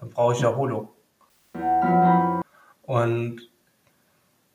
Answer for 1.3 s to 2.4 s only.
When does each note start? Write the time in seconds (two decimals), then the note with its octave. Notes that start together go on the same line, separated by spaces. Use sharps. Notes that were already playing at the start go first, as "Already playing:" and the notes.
1.54 E2
1.81 F#2 F3 B3 B5 F6
2.02 F2 E4 C5 A#5 B5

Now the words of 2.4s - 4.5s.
Und